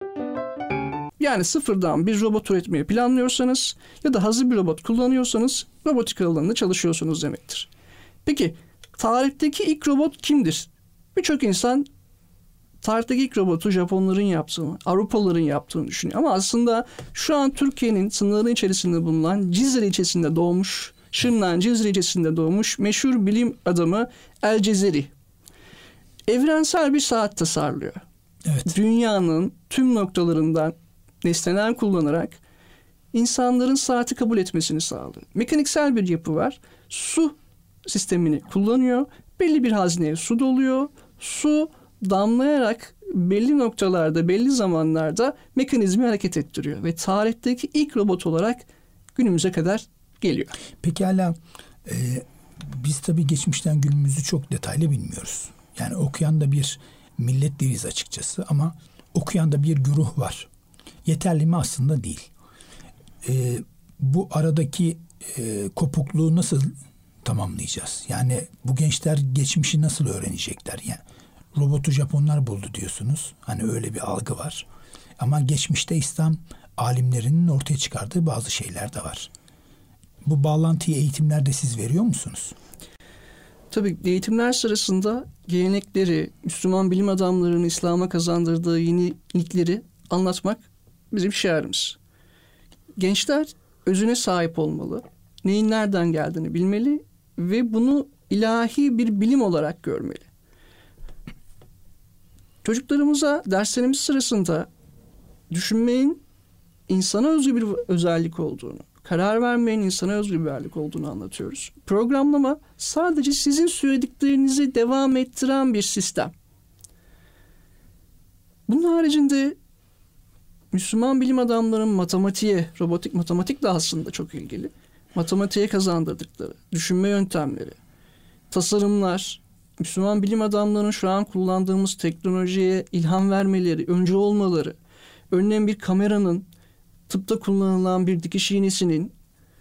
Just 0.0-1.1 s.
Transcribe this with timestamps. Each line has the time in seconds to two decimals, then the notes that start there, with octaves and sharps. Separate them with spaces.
0.01 G4
0.16 B3 D4
0.35 C5 E5
0.56 D4 F#5
0.70 D2 C#3 G4 G#5 C#7 D7
0.92 D3 A5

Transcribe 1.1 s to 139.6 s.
Yani sıfırdan bir robot üretmeyi planlıyorsanız ya da hazır bir robot kullanıyorsanız robotik alanında çalışıyorsunuz demektir. Peki tarihteki ilk robot kimdir? Birçok insan tarihteki ilk robotu Japonların yaptığını, Avrupalıların yaptığını düşünüyor. Ama aslında şu an Türkiye'nin sınırları içerisinde bulunan Cizre ilçesinde doğmuş, Şırnak'ın Cizre ilçesinde doğmuş meşhur bilim adamı El Cezeri. Evrensel bir saat tasarlıyor. Evet. Dünyanın tüm noktalarından nesneler kullanarak insanların saati kabul etmesini sağlıyor. Mekaniksel bir yapı var. Su sistemini kullanıyor. Belli bir hazneye su doluyor. Su damlayarak belli noktalarda, belli zamanlarda mekanizmi hareket ettiriyor. Ve tarihteki ilk robot olarak günümüze kadar geliyor. Pekala e, biz tabii geçmişten günümüzü çok detaylı bilmiyoruz. Yani okuyan da bir millet değiliz açıkçası ama okuyan da bir güruh var. Yeterli mi aslında değil. E, bu aradaki e, kopukluğu nasıl tamamlayacağız? Yani bu gençler geçmişi nasıl öğrenecekler? Yani robotu Japonlar buldu diyorsunuz. Hani öyle bir algı var. Ama geçmişte İslam alimlerinin ortaya çıkardığı bazı şeyler de var. Bu bağlantıyı eğitimlerde siz veriyor musunuz? Tabii eğitimler sırasında gelenekleri, Müslüman bilim adamlarının İslam'a kazandırdığı yenilikleri anlatmak bizim şiarımız. Gençler özüne sahip olmalı, neyin nereden geldiğini bilmeli ve bunu ilahi bir bilim olarak görmeli. Çocuklarımıza derslerimiz sırasında düşünmeyin insana özgü bir özellik olduğunu, karar vermeyin insana özgü bir özellik olduğunu anlatıyoruz. Programlama sadece sizin söylediklerinizi devam ettiren bir sistem. Bunun haricinde Müslüman bilim adamlarının matematiğe, robotik matematik de aslında çok ilgili. Matematiğe kazandırdıkları, düşünme yöntemleri, tasarımlar, Müslüman bilim adamlarının şu an kullandığımız teknolojiye ilham vermeleri, önce olmaları, örneğin bir kameranın, tıpta kullanılan bir dikiş iğnesinin